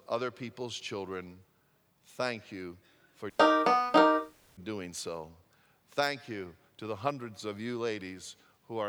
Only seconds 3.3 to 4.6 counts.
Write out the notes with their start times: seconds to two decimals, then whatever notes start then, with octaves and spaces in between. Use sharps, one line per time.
3.39 D#4 G4 A#4
3.66 B3
3.94 D#4 G4 A#4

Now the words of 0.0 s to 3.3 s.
other people's children. Thank you for